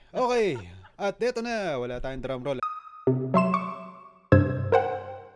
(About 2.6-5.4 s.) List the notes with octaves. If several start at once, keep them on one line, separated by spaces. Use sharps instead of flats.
D#6
C3
F#3 E5 C6 E7
C#6 D6
G2 C3 C5 E6 G#6
A#4 C5 F#5 G5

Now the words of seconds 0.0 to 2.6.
okay. At eto na, wala tayong drum roll.